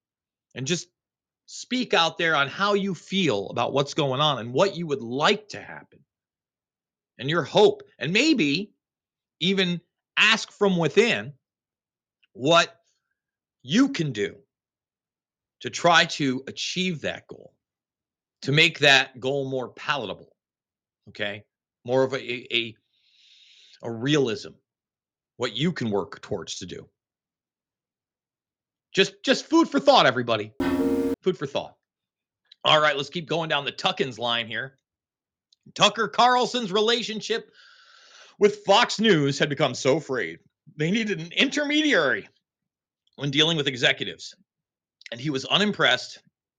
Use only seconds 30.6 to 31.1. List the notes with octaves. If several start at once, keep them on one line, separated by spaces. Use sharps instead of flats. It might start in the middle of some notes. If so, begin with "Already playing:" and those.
Already playing: F2 C#4 F4
A#3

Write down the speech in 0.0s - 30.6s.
and just speak out there on how you feel about what's going on and what you would like to happen and your hope. And maybe even ask from within what you can do to try to achieve that goal, to make that goal more palatable. Okay. More of a, a, a realism, what you can work towards to do. Just just food for thought, everybody.